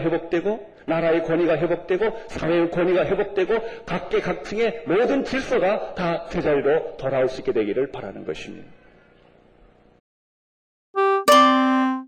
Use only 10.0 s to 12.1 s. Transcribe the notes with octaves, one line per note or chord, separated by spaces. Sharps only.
G4
C4 D5 C6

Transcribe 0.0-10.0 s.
회복되고 나라의 권위가 회복되고 사회의 권위가 회복되고 각계각층의 모든 질서가 다 제자리로 돌아올 수 있게 되기를 바라는 것입니다.